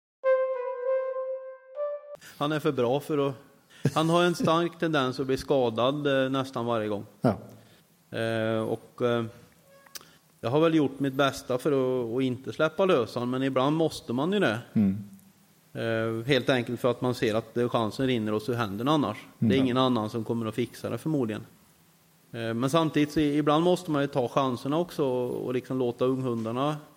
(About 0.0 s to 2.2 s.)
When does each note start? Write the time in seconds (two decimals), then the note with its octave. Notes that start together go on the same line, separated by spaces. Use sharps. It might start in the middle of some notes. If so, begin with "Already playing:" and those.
0.25 C5
0.55 B4
0.86 C5
1.76 D5